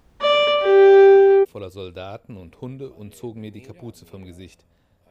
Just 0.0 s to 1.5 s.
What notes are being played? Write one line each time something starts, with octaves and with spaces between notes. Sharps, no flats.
D5
G4